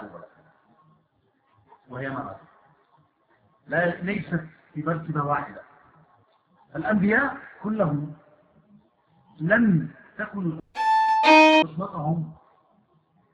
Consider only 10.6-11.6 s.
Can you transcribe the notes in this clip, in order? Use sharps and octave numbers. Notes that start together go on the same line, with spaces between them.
A5
D#4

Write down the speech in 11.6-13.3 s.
عصمتهم